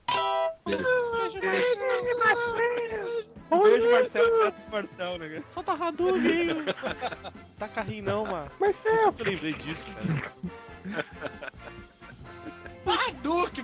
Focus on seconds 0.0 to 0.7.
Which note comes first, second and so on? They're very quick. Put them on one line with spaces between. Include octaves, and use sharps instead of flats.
B4 C5 G4 E5